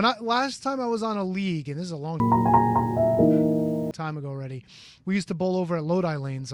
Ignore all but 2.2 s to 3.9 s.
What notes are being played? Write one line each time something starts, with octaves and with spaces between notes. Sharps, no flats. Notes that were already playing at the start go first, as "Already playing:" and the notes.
Already playing: A#2 F#3 A#3 B5
A#5
G#5
A#5
A#5
E5
E3 A#3 D#4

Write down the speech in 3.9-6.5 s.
time ago already, we used to bowl over at Lodi Lanes